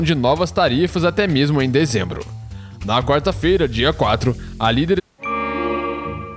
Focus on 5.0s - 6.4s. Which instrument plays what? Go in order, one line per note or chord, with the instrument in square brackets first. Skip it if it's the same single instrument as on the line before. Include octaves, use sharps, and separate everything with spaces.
[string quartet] D2 A#3 C#4 [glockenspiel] D6 D7
[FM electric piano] D4 F4
D#2 G#2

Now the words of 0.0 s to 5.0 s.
de novas tarifas até mesmo em dezembro. Na quarta-feira, dia 4, a líder